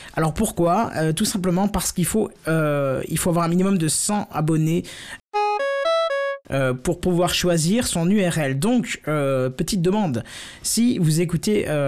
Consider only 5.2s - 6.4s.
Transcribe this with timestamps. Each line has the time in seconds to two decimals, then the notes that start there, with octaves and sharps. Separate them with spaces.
5.35 G#4
5.59 C#5
5.85 E5
6.10 C#5